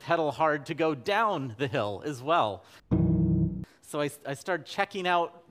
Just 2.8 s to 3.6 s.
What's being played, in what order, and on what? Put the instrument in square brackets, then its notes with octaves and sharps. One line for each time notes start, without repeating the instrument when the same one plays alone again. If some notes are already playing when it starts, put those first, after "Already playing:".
[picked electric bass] B1 F#2 D#3 E3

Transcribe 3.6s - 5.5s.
So I, I started checking out